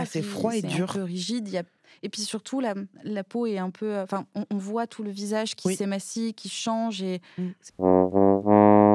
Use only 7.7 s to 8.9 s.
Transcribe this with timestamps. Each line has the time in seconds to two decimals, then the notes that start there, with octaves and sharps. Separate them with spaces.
7.82 F#2
8.13 G2
8.45 G#2